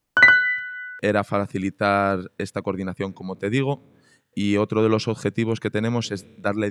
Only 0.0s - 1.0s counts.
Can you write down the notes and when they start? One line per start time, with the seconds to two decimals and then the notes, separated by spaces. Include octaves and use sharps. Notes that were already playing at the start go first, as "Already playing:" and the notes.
0.17 F#6
0.23 B6
0.28 F#6